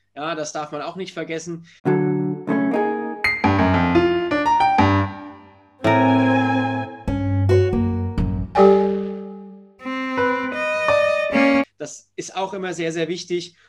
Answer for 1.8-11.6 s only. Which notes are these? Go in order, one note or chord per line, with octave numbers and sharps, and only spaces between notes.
B1 D3 F#3 A4
B1 C#3 A3 C#4
A#3 D#4 G#4
C7
G2
F#2
F2
F4
D4
A#5
G5
G2
A2 C4 A#4 G#5
G2 C#4
F#4 C5 C#5
F#2 A#3
A1 F#2
G3 G4 A4 D5 G5 G#5
C4
B4
D#5
D5
A#3 C#4